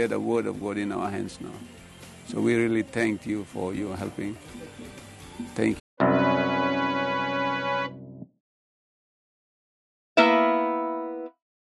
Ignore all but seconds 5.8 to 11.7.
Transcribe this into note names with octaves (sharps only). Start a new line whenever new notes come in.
C2 F#2 C#4 B4
A#3 B3 E4 B4 E5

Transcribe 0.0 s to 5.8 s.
had the word of God in our hands now. So we really thank you for your helping. Thank